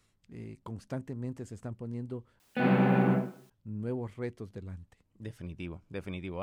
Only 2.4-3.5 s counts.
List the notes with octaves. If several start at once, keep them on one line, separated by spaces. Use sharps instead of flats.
C3 F#3 G3 B3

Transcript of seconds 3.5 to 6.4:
nuevos retos delante. Definitivo, definitivo.